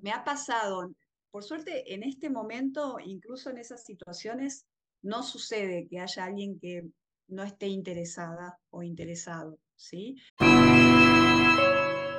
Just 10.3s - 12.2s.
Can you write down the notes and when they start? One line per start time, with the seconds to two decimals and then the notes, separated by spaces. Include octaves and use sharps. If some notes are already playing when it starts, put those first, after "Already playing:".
10.40 G1 B2 E4 C6 E6 D7
11.58 C#5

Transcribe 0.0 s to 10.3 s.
Me ha pasado, por suerte, en este momento, incluso en esas situaciones, no sucede que haya alguien que no esté interesada o interesado, ¿sí?